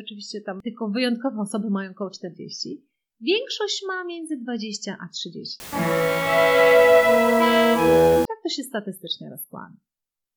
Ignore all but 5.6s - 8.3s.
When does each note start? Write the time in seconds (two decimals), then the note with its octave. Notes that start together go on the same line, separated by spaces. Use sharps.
5.73 E3 C#4
6.26 B4 E5
7.04 A#3
7.39 E4
7.77 E2 E3 G#5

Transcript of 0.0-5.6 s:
Oczywiście tam tylko wyjątkowe osoby mają około 40. Większość ma między 20 a 30.